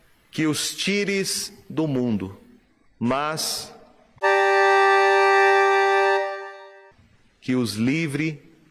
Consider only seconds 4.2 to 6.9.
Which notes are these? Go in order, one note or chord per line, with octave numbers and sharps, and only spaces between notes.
G4 D5 A5 A#5